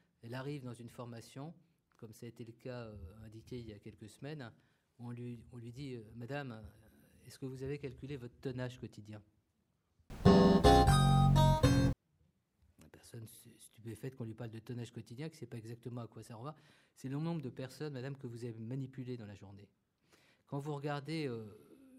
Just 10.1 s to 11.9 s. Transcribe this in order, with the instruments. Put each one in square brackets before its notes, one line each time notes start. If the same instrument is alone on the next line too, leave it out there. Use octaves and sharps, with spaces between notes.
[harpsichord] E2 G2 [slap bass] F#3 G#3 C#4
[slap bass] B1 B2 C#4 [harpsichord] G#3 C4 F4
[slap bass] F#1 [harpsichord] G5 D#6
[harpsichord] D#4
[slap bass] F1 A#2 C#4 [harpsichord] C5